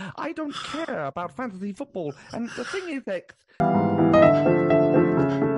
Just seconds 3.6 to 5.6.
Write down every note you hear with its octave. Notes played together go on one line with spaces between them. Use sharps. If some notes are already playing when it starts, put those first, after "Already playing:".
Already playing: E3 G3 B3 E4 F5
G#2
E3 G3 B3 E4
D#5
D3 E5
F3 A3 C4
D3 E5
F3 A3 C4
C#3
A3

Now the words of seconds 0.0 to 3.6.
I don't care about fantasy football. And the thing is, X,